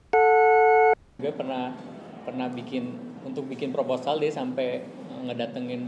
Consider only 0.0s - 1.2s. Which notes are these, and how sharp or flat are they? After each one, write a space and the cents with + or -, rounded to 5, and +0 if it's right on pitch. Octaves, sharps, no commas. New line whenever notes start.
A4 +0 F#5 -20